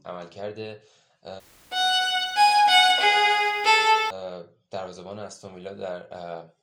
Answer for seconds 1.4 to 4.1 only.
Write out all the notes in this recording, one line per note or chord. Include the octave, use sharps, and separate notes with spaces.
F#5
G#5
F#5
G#4
A4